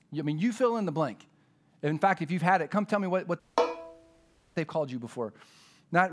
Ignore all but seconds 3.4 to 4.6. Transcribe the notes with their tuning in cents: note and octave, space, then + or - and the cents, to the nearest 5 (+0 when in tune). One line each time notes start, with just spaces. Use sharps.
E4 +0 B4 +0